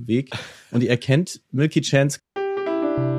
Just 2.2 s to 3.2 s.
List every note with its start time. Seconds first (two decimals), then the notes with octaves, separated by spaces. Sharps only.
2.36 G4
2.57 G4
2.66 E4
2.82 D4
2.98 C3